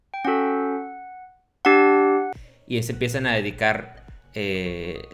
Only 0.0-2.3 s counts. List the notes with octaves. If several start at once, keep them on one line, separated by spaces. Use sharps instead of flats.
G5
C#4 F#4 A4 F#5
D4 G4 F#5